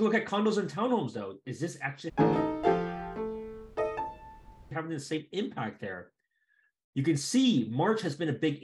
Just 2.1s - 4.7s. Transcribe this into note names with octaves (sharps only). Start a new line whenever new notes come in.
A1 D3 E3 A3 G#5
D#4 A4
F3 G4 A4 F5
A3
A4 D#5
A5